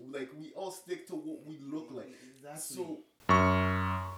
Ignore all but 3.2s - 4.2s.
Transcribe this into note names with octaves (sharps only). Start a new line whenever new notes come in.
F#2 C#6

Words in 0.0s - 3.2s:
Like we all stick to what we look like. Exactly. So